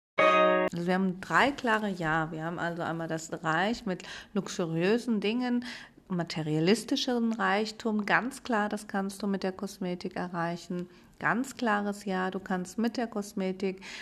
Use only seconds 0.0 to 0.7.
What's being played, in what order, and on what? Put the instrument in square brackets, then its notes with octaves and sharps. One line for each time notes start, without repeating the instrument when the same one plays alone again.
[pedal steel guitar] F#3 D#4 G#4 C#5 [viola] D#5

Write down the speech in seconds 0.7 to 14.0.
Also wir haben drei klare Ja. Wir haben also einmal das Reich mit luxuriösen Dingen, materialistischeren Reichtum, ganz klar, das kannst du mit der Kosmetik erreichen. Ganz klares Ja, du kannst mit der Kosmetik